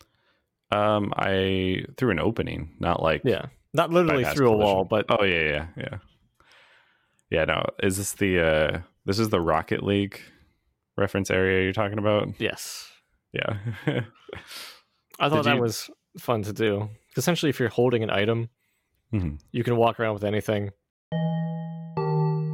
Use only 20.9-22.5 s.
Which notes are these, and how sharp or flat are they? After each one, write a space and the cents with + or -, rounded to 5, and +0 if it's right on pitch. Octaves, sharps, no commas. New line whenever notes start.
E3 +0 D#5 +0
D#3 +0 G4 -20 A5 +0